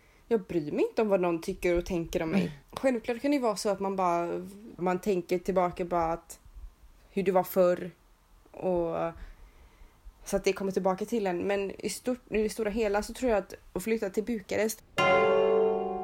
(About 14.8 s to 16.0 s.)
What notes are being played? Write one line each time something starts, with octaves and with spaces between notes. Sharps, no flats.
F#2 F#3 G3 F4 A4 C#5 G5 C6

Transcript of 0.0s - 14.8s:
jag bryr mig inte om vad någon tycker och tänker om mig. Självklart kan det vara så att man bara man tänker tillbaka bara att hur det var förr och så att det kommer tillbaka till en. Men i, stort, i det stora hela så tror jag att att flytta till Bukarest